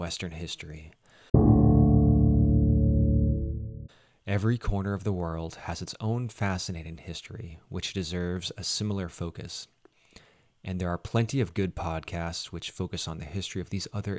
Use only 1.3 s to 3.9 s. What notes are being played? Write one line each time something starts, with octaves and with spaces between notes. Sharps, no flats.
D1 A#1 A2 D3